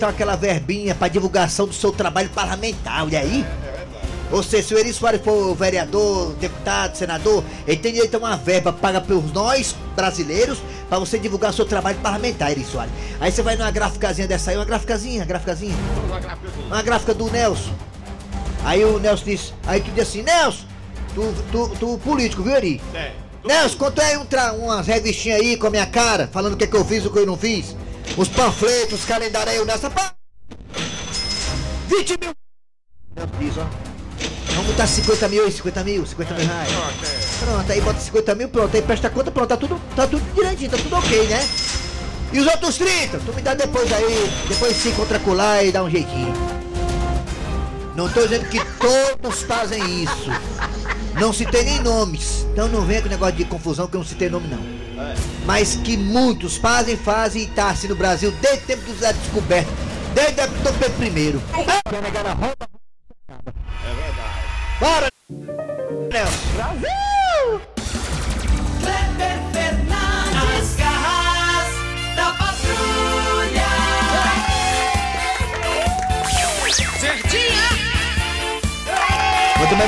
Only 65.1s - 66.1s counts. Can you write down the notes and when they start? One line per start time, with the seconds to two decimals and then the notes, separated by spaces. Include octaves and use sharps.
65.29 D2 D3 F3
65.48 D5
65.59 D#5
65.68 D5
65.78 C5
65.88 D3 G3 A#4